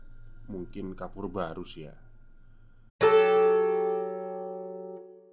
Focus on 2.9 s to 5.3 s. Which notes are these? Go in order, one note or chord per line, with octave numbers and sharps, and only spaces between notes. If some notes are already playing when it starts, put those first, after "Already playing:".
F#3 G4 A4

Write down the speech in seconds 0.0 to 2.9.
Mungkin kapur barus ya.